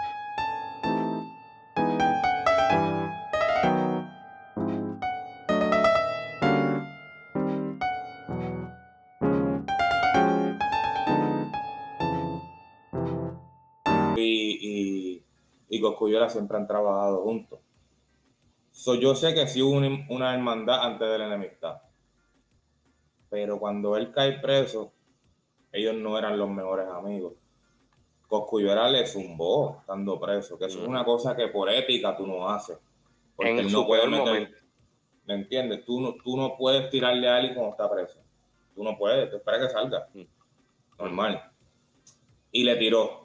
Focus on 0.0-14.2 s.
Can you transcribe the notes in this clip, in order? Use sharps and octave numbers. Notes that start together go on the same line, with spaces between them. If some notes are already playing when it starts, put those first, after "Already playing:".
Already playing: G#5
A5
E3 A3 C4 D#4 G4 A5
E3 G#3 B3 D#4 G#5
G5
F#5
E5
G5
G2 E3 G3 G#5
D#5
E5
F5
F#5
D#3 F#3 B3 D#4 G5
G#2 F3 G#3 C4 E4
F#5
F#3 A3 D4 D#5
D#5
E5
E5
E5
D3 G3 A#3 C#4 F#4 F5
D#3 G3 C4
F#5
E2 B2 F#3
D#2 C#3 F3 G#3 C#4
G5
F5
F5
F#5
F3 G#3 C#4 F#4 G5
G#5
A5
G#5
G5
D3 F3 G#3 B3 D#4 A5
G#5
F2 C#3 E3 A5
F2 C3 E3
F#2 D#3 G3 A#3 A5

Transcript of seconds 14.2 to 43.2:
y, y, y Cosculluela siempre han trabajado juntos. So, yo sé que sí hubo una, una hermandad antes de la enemistad. Pero cuando él cae preso, ellos no eran los mejores amigos. Cosculluela le zumbó estando preso, que eso es Ujú. una cosa que por ética tú no haces. Porque En él no puede meter- momento. ¿Me entiendes? Tú no, tú no puedes tirarle a alguien cuando está preso. Tú no puedes, te espera que salga. Mm. Normal. Y le tiró,